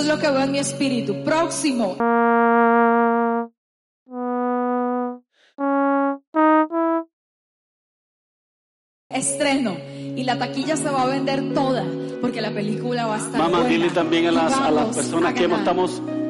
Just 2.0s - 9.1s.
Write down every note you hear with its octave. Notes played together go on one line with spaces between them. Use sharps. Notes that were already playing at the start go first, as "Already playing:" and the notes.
Already playing: A#3
B3
C#4
D#4
E4